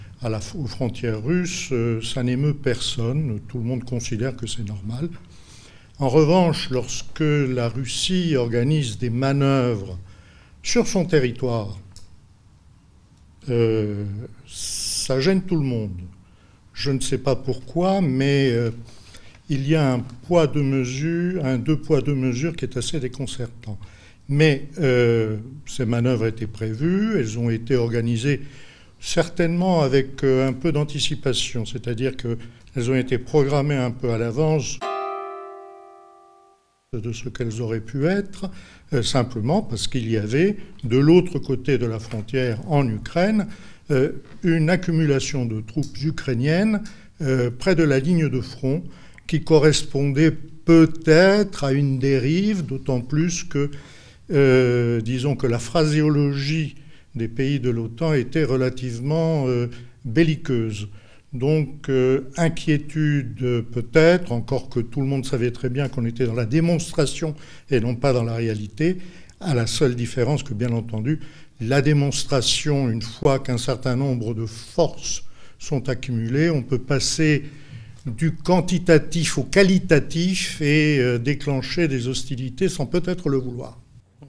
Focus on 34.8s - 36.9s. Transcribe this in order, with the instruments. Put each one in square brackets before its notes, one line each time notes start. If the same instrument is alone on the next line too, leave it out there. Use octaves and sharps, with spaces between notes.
[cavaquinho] F4 G4 D#5 E5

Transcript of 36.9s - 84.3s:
de ce qu'elles auraient pu être, euh, simplement parce qu'il y avait de l'autre côté de la frontière en Ukraine euh, une accumulation de troupes ukrainiennes près de la ligne de front qui correspondait peut-être à une dérive, d'autant plus que, disons que la phraséologie des pays de l'OTAN était relativement belliqueuse. Donc euh, inquiétude peut-être, encore que tout le monde savait très bien qu'on était dans la démonstration et non pas dans la réalité. à la seule différence que, bien entendu, la démonstration, une fois qu'un certain nombre de forces sont accumulées, on peut passer du quantitatif au qualitatif et euh, déclencher des hostilités sans peut-être le vouloir.